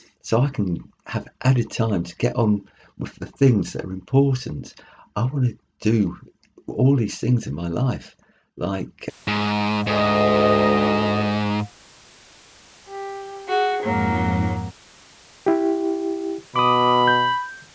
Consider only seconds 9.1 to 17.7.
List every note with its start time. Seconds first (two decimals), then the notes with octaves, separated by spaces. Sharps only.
9.28 G#2
9.87 D2 G#2 D#5
12.86 G4
13.47 F#4 G#4
13.83 F2 G#2 F#3 A#3
15.46 E4 G4
16.56 B2 B5 D6 D#6
17.08 G6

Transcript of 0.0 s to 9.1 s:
so I can have added time to get on with the things that are important. I want to do all these things in my life, like